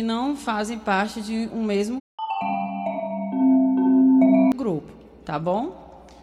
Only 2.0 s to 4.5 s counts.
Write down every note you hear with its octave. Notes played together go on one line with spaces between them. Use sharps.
A5
G5
G3 F5
G3 E5
C4
C4
G3 E5
F5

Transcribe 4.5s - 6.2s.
grupo, tá bom?